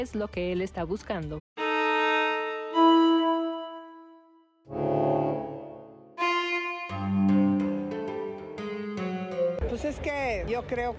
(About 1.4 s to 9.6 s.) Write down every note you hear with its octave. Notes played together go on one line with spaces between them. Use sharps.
D#4 A4
E4 B5
D2 A2 C#3
F4
G2
C3
E2
A3
G3
D#2
G#3
F#3
F3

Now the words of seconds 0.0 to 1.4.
es lo que él está buscando.